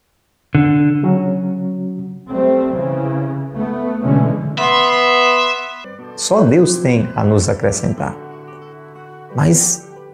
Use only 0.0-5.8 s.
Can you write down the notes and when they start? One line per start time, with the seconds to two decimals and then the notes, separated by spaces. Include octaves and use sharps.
0.55 D3
1.03 C#3 F#3 C#4 F#4
2.30 G3 A3 C4
2.73 C#3 E3
3.53 A3 B3
4.03 B2 D3 E3 G#3 A3 C#4
4.58 B3 E5 C6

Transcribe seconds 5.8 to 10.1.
Só Deus tem a nos acrescentar. Mas